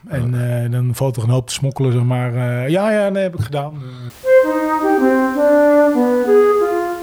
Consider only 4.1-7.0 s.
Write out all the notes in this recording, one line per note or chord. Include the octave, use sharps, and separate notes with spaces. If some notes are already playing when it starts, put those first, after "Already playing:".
C5
D#4
G4
C4
D4
B3
G#4
F4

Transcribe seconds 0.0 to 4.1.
En eh, dan valt er een hoop te smokkelen, zeg maar. eh, ja, ja, nee, heb ik gedaan.